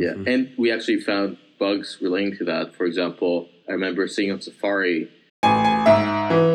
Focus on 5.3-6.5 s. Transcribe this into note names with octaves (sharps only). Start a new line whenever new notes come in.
A1 G#5
G#5
G#2 E5
E3